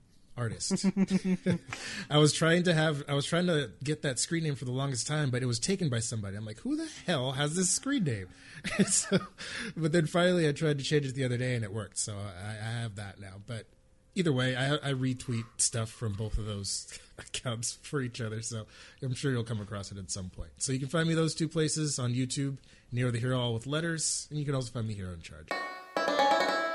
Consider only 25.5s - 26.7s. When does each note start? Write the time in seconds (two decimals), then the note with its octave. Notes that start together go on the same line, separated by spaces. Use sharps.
25.51 F#4
25.97 E4
26.08 D4
26.19 C#4
26.31 E4
26.40 F#4
26.48 E4